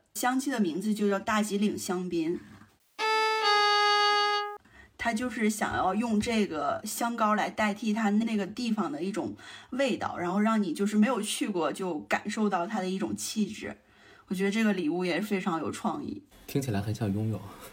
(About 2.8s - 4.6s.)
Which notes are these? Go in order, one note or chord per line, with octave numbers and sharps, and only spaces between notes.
A4
G#4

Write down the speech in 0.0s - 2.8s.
香气的名字就叫大吉岭香槟，